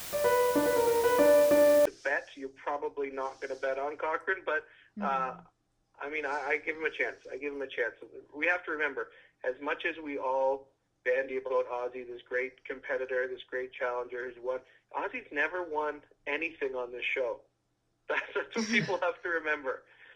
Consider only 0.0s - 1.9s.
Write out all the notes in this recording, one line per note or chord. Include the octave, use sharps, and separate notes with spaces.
D5
B4
D4 D5
B4
A#4
A#4
B4
D4 D5
D4 D5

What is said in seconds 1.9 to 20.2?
a bet, you're probably not going to bet on Cochran. But uh, mm-hmm. I mean, I, I give him a chance. I give him a chance. We have to remember, as much as we all bandy about Ozzy, this great competitor, this great challenger who's won, Ozzy's never won anything on this show. That's, that's what people have to remember.